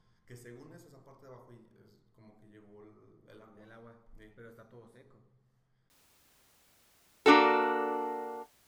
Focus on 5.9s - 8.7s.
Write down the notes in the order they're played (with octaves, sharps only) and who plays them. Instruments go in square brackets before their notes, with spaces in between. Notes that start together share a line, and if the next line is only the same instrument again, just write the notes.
[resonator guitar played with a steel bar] A#3 D4 F#4 A4